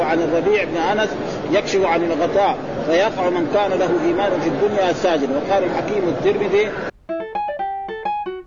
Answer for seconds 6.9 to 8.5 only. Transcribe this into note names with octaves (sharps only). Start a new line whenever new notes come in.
E4
A4
G#5
D5
G4
A4
G#5
F#4